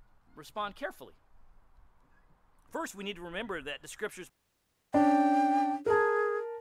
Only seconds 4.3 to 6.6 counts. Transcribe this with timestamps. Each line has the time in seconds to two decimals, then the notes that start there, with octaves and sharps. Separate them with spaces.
4.94 C#4 D4 G5
5.86 G#4 A#4 A5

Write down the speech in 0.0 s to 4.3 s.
respond carefully. First, we need to remember that the scriptures